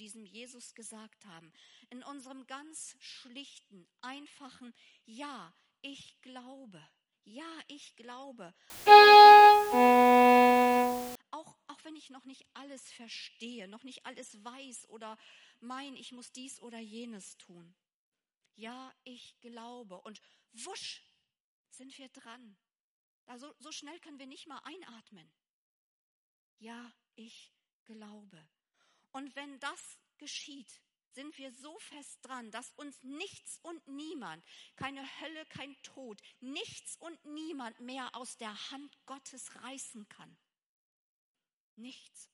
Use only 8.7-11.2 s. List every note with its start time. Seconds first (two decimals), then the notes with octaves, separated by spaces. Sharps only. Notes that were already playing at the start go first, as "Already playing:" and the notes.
8.88 G#4 G#5
9.74 B3